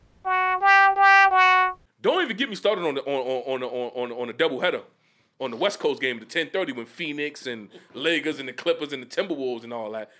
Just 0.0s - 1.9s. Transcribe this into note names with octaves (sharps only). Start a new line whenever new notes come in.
F#4
G4
G4
F#4